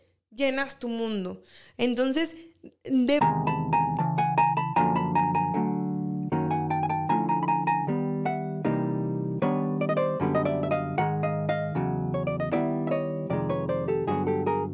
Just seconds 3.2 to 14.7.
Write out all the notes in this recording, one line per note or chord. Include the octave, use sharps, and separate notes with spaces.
E2 C3 D#3 G#3 G#5 A#5
A5 B5
G#5 A#5
C#3 E3 A5
F#5 G#5
G#5 A#5
A5 B5
F#2 D3 F3 A#3 D4 G#5 A#5
A5 B5
G#5 A#5
G#5 A#5
D3 F#3 A3
F#2 D#3 F#3 A#3 C#4
F#5 G#5
G5 A5
G#5
G5 A5
D3 F3 A3 C#4 E4 G#5 A#5
G#5 A#5
B5
G#5 A#5
G#5 A#5
D#3 G3 B3
E5 F#5
C3 E3 G3 A#3 D#4
D#3 G3 B3 D4 B4 C#5
D5
D#5
C5 D5
F#2 D3 G3 B3
D#5
D5 E5
E5
D#5 F5
G#2 D#3 G#3 F#5
D#5 F5
D#5 F5
E2 C#3 F#3
C#5
D5
D#5
D#3 G3 B3 E4 D5 E5
E5
C#5 D#5
F2 C3 D#3 G#3 D5
B4 C#5
C5 D5
G4 A4
G2 D3 F#3 B3 F#4 G#4
G4 A4
G#4 A#4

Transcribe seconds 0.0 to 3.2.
llenas tu mundo. Entonces, de